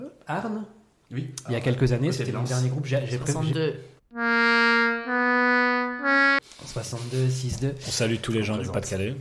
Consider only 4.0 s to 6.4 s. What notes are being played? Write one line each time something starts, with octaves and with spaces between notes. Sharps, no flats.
A#3
B3
C#4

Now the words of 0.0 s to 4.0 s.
Arnes. Oui. Il y a quelques années, c'était mon dernier groupe. J'ai 62.